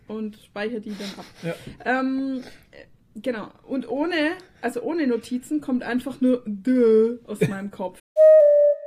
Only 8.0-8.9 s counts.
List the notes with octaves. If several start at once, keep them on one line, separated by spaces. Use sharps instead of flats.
D#5
D5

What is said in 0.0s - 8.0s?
Und speichere die dann ab. Ja. Ähm, Genau. Und ohne, also ohne Notizen kommt einfach nur Dö aus meinem Kopf.